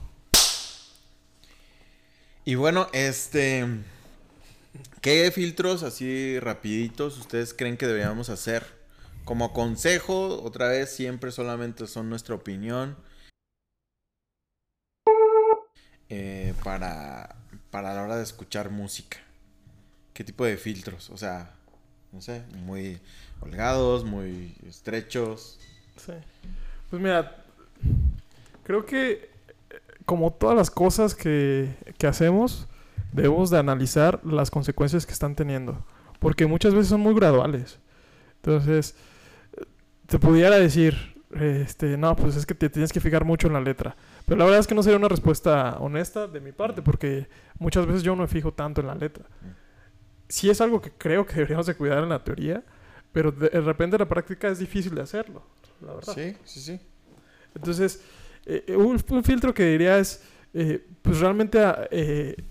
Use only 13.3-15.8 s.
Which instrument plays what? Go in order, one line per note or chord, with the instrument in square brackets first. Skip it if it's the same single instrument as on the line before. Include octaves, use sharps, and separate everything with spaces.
[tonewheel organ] A4